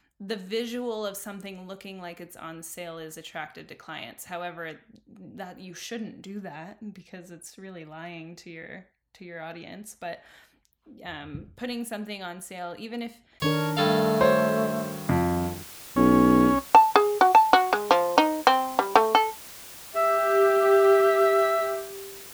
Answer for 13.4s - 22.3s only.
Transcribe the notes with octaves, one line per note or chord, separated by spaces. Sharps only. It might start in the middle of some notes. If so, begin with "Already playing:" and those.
D#3 D4 A#4 C#5
G2 A3 A4 F5
F#4 C5 C#5
F2
B1 C#4
A5
G#4
F#4
A5
F#4
G#3
F3
D#4
C4
G3
A3
A4
G4 E5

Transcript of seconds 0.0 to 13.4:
the visual of something looking like it's on sale is attracted to clients. However that you shouldn't do that because it's really lying to your to your audience. But um, putting something on sale even if